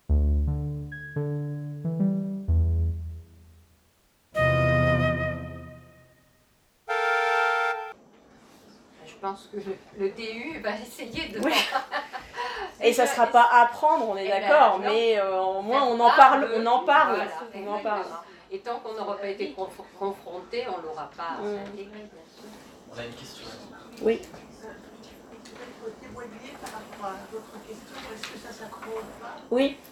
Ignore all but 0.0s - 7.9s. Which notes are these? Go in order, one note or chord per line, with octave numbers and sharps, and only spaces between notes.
D2
D3
G#6
D3
E3
G3
E2
E2 C3 F3 D#5
A4 A#4 F5 G5 A5